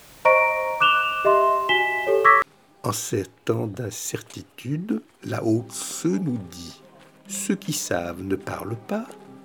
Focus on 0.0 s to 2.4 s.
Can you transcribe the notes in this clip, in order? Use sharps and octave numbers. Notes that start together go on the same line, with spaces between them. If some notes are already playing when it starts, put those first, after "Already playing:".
C5 D#5 A#5 C#6 A#6 D7
D6 F#6 E7 F7 G7
G4 D#5 E5 C6
F#4 G#5 B6 E7 G7
G4 A4 C#5
C#6 D6 E6 G#6 A#6 B6